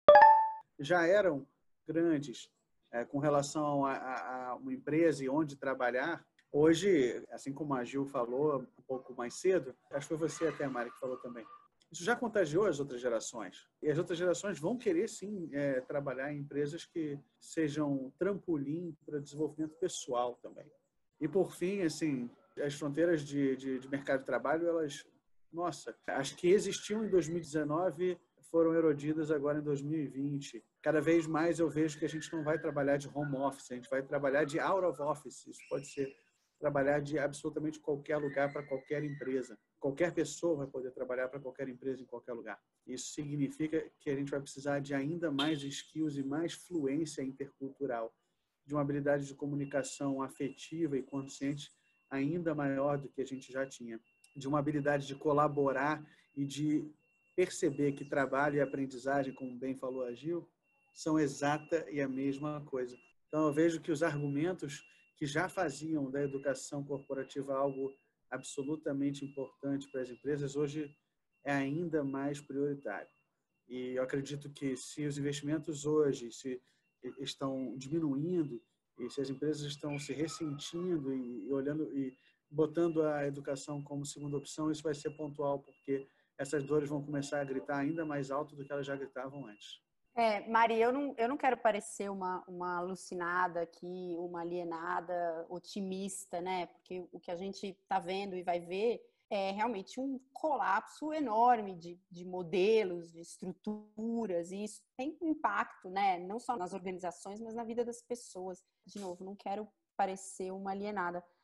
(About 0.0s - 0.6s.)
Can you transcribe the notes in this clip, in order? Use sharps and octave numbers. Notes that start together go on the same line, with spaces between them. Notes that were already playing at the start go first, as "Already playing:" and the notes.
D5
G#5
A5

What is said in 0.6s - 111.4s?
já eram grandes é, com relação a, a, uma empresa e onde trabalhar, hoje, assim como a Gil falou um pouco mais cedo, acho que foi você até, Mari, que falou também, isso já contagiou as outras gerações. E as outras gerações vão querer, sim, é, trabalhar em empresas que sejam trampolim para desenvolvimento pessoal também. E, por fim, assim, as fronteiras de, de, de mercado de trabalho, elas nossa, as que existiam em 2019 foram erodidas agora em 2020. Cada vez mais eu vejo que a gente não vai trabalhar de home office, a gente vai trabalhar de out of office. Isso pode ser trabalhar de absolutamente qualquer lugar para qualquer empresa. Qualquer pessoa vai poder trabalhar para qualquer empresa em qualquer lugar. Isso significa que a gente vai precisar de ainda mais skills e mais fluência intercultural, de uma habilidade de comunicação afetiva e consciente ainda maior do que a gente já tinha de uma habilidade de colaborar e de perceber que trabalho e aprendizagem, como bem falou a Gil, são exata e a mesma coisa. Então, eu vejo que os argumentos que já faziam da educação corporativa algo absolutamente importante para as empresas, hoje é ainda mais prioritário. E eu acredito que se os investimentos hoje se estão diminuindo e se as empresas estão se ressentindo e, olhando e botando a educação como segunda opção, isso vai ser pontual, porque essas dores vão começar a gritar ainda mais alto do que elas já gritavam antes. É, Mari, eu não, eu não quero parecer uma, uma alucinada aqui, uma alienada, otimista, né? Porque o que a gente está vendo e vai ver é realmente um colapso enorme de, de modelos, de estruturas, e isso tem impacto, né? Não só nas organizações, mas na vida das pessoas. De novo, não quero parecer uma alienada,